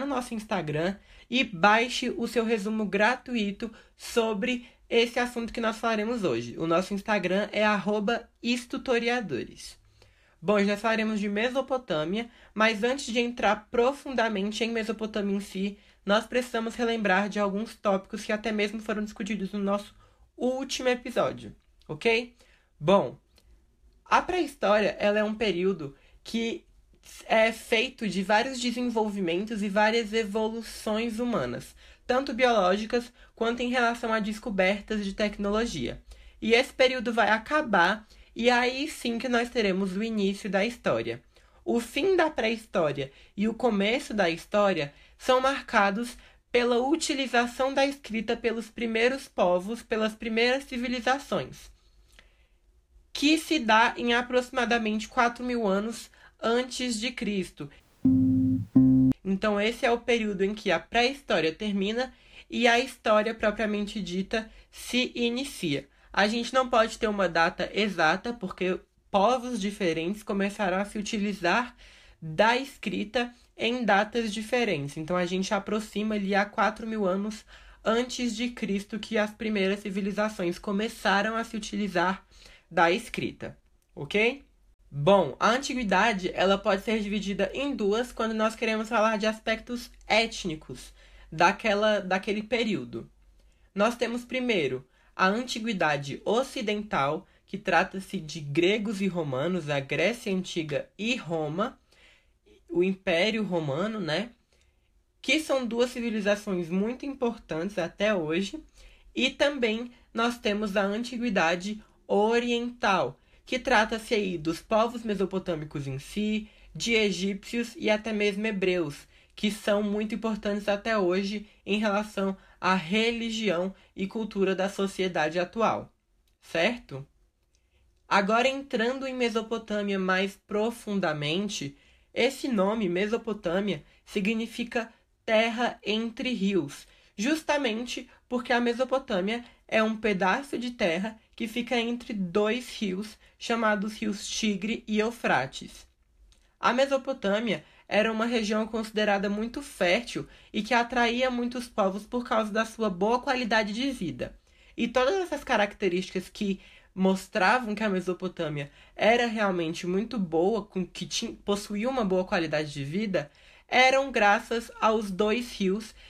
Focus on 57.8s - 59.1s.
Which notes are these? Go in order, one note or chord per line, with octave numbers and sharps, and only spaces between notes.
A#1 G#2 C4
C2 C3 C4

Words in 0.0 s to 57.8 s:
no nosso Instagram e baixe o seu resumo gratuito sobre esse assunto que nós falaremos hoje. O nosso Instagram é @istutoriadores. Bom, nós falaremos de Mesopotâmia, mas antes de entrar profundamente em Mesopotâmia em si, nós precisamos relembrar de alguns tópicos que até mesmo foram discutidos no nosso último episódio, ok? Bom, a pré-história ela é um período que é feito de vários desenvolvimentos e várias evoluções humanas, tanto biológicas quanto em relação a descobertas de tecnologia. E esse período vai acabar, e aí sim que nós teremos o início da história. O fim da pré-história e o começo da história são marcados pela utilização da escrita pelos primeiros povos, pelas primeiras civilizações, que se dá em aproximadamente 4 mil anos antes de Cristo.